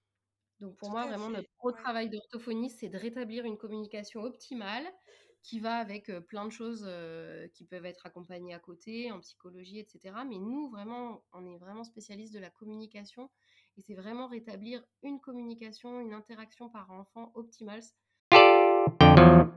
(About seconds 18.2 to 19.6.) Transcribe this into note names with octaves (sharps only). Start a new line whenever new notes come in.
F4 G4 A4 D5
F2 D3 G5
E2 F3 F#3